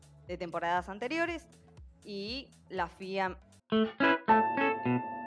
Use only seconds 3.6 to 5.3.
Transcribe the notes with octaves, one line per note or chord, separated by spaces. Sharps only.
A3
C#4 E4 B4
A3 A5
C#4 A4
B2